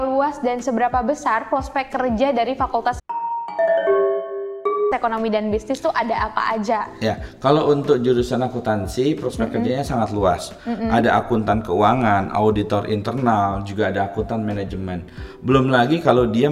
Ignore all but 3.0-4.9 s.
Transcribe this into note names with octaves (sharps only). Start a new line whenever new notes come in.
A#5
G#5
E5
D#5
C#5
G4
G#4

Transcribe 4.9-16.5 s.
Ekonomi dan Bisnis tuh ada apa aja? Ya, kalau untuk jurusan akuntansi prospek kerjanya sangat luas. Ada akuntan keuangan, auditor internal, juga ada akuntan manajemen. Belum lagi kalau dia